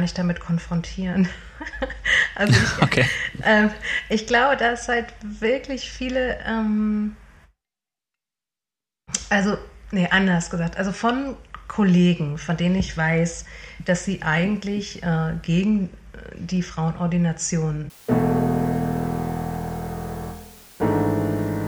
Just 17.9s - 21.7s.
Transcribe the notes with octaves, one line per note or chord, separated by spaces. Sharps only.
E1 E2 B2 A3
G#1 G#2 E3 A3 D4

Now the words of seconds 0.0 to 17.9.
nicht damit konfrontieren. also ich, okay. äh, ich glaube, dass halt wirklich viele, ähm, also, nee, anders gesagt, also von Kollegen, von denen ich weiß, dass sie eigentlich äh, gegen die Frauenordination